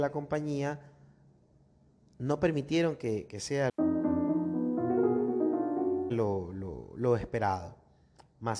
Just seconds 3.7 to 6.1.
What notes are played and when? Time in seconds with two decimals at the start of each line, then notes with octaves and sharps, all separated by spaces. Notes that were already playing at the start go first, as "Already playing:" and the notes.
3.78 F2 D#4
4.04 F2 D4
4.28 F3 D#4
4.54 B3
4.77 B2 F4
4.90 F#4
4.97 A#4
5.02 B2 G#4
5.16 G#4
5.27 A#3 F#4
5.40 D#4
5.52 D4 F4
5.76 F#2 F#4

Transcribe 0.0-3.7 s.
la compañía no permitieron que, sea